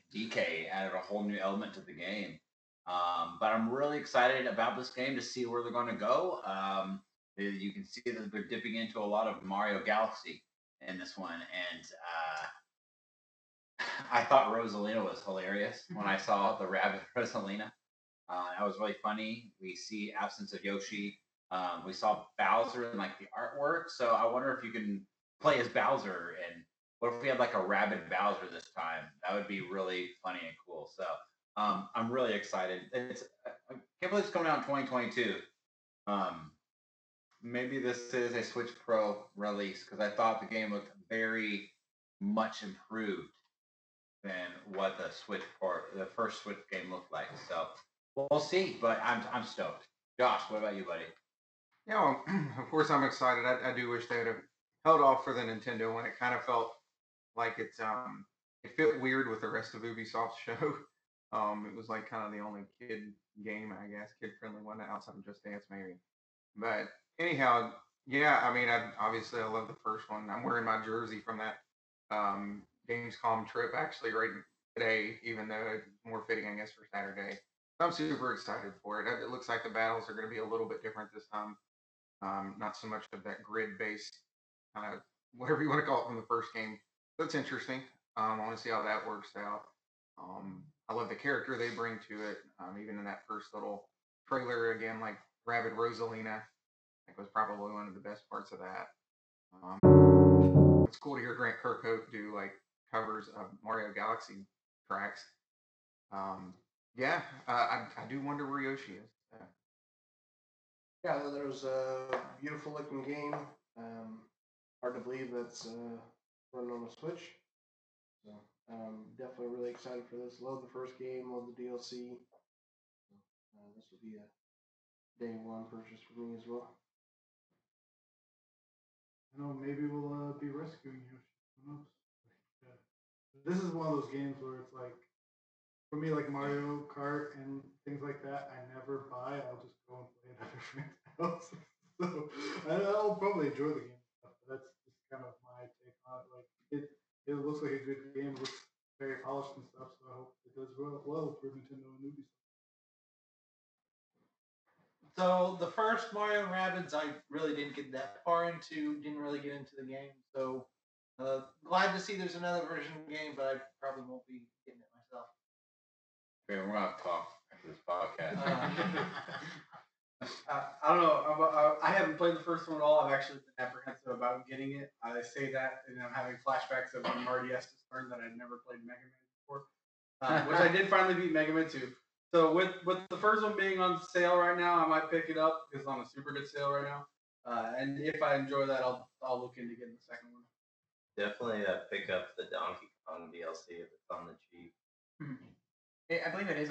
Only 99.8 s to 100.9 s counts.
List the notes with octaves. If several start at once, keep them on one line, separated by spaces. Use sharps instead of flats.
F#2 D3 F#3
F2 D3 F#3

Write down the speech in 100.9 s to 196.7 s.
it's cool to hear Grant Kirkhope do like covers of Mario Galaxy tracks. Um, yeah, uh, I, I do wonder where Yoshi is. Yeah, thought it was a beautiful looking game. Um, hard to believe that's uh, running on a Switch. Um, definitely really excited for this. Love the first game. Love the DLC. Uh, this will be a day one purchase for me as well. I know maybe we'll uh, be rescuing Yoshi. Who knows? This is one of those games where it's like, for me, like Mario Kart and things like that, I never buy. I'll just go and play it at friend's house. so I- I'll probably enjoy the game. But that's just kind of my take on it. Like it, it looks like a good game. It Looks very polished and stuff. So I hope it does well, well for Nintendo and Ubisoft. So the first Mario and Rabbids, I really didn't get that far into. Didn't really get into the game. So uh, glad to see there's another version of the game, but I probably won't be getting it myself. Okay, we're gonna talk after this podcast. Uh, I don't know. I'm, uh, I haven't played the first one at all. I've actually been apprehensive about getting it. I say that, and I'm having flashbacks of when Marty Estes learned that I'd never played Mega Man before, um, which I did finally beat Mega Man 2. So with with the first one being on sale right now, I might pick it up because it's on a super good sale right now. Uh, and if I enjoy that, I'll I'll look into getting the second one. Definitely uh, pick up the Donkey Kong DLC if it's on the cheap. It, I believe it is